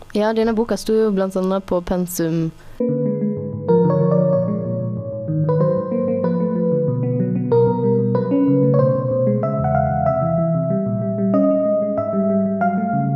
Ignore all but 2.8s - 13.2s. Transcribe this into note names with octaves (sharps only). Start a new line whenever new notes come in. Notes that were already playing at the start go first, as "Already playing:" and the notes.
Already playing: A#3 C#4 B4
D3
G#3
G#3
G#2
G#2
F3 A#4
D3
C#5
F3
D5
F3
A#2 C#5
G#3
A#2
A#2
G#2
G#2
D#3
D#3 B4
F#3 C5
G#2
A#3
A#3
F3 B4
A3
F3
D3
B2
B3
F#3
B3
B2 A#4
B2
G3
B2
F#3 B4
C#4
C#3
A3
C#5
B2 C5
B2
B2
G#3
C#3 E5
E2
F#5
E2 F5
E2
C3 E5
E3
E3
C3
G3
A#2
G3
G3
C#4 D#5
C#4
G#3
G#3
G#2 E5
G3
G3
G3
F#3 F5
A3
C#3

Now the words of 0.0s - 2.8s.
Ja, denne boka sto jo annet på pensum